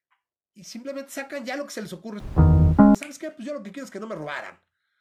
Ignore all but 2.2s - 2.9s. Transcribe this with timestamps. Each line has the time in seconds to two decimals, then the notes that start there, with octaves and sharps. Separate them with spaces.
2.36 F#1 E2 D#3
2.79 G#3 C#4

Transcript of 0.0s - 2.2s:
y simplemente sacan ya lo que se les ocurre.